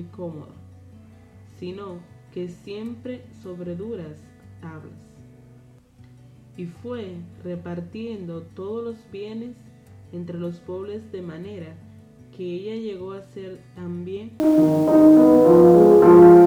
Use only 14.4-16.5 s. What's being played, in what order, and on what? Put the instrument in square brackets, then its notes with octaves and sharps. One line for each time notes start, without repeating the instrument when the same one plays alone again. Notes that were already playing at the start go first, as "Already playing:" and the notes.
Already playing: [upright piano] D#4
D#3
D#4
B3
F3
G#3
F3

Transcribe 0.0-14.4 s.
cómodas, sino que siempre sobre duras tablas. Y fue repartiendo todos los bienes entre los pobres de manera que ella llegó a ser también